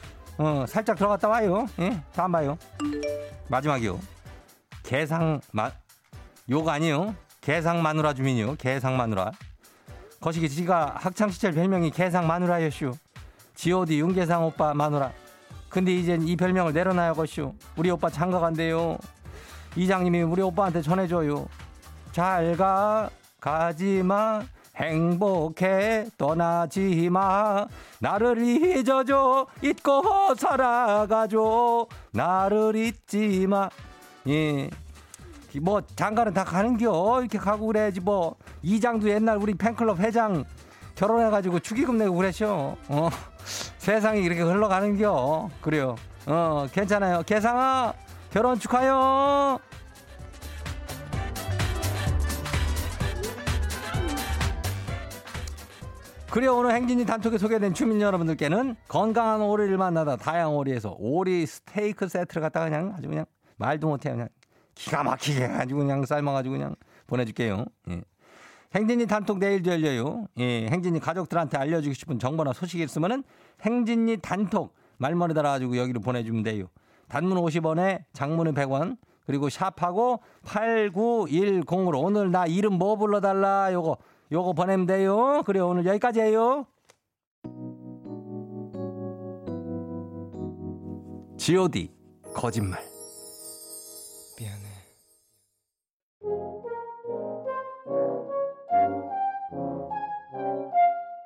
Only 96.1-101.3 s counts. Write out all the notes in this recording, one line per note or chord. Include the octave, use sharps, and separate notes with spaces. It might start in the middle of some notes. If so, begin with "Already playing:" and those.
F2 C3 F3 G#3 G#4
A#4
A#2 G#3 C4 A#4
C5
C3 E3 G3 A#3 C#4 C#5
C#5
G2 F3 A#3 C#4 F5
G5
E2 C#3 F3
G#5
C3 G3 C#4 G5
F5